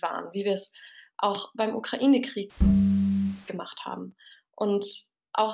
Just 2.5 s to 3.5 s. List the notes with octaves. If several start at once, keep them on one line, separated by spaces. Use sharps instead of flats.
F#2 G3